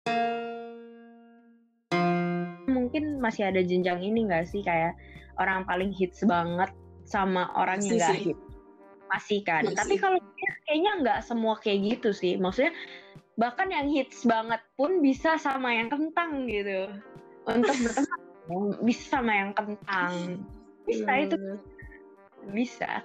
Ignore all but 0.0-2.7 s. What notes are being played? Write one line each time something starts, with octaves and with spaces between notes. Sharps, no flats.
A#3
F3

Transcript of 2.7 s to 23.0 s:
mungkin masih ada jenjang ini nggak sih? Kayak orang paling hits banget sama orang yang gak hits masih kan. Masih. tapi kalau kayaknya nggak semua kayak gitu sih. Maksudnya bahkan yang hits banget pun bisa sama yang kentang gitu. Untuk berteman bisa sama yang kentang. Bisa itu. Hmm. bisa.